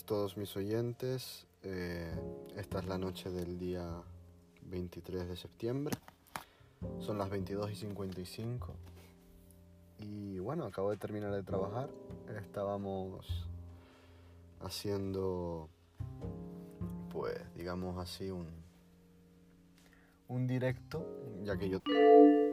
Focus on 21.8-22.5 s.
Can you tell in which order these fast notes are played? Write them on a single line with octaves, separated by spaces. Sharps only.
D4 B4 A4 F5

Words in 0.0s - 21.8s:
todos mis oyentes. Eh, esta es la noche del día 23 de septiembre. Son las 22 y 55. Y bueno, acabo de terminar de trabajar. Estábamos haciendo, pues, digamos así, un, un directo, ya que yo